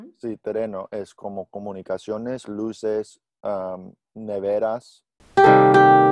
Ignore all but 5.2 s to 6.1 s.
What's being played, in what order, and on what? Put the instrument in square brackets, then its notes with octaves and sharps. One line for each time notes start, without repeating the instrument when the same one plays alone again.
[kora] G4
C3 D#3 G3 A#3 A4
G4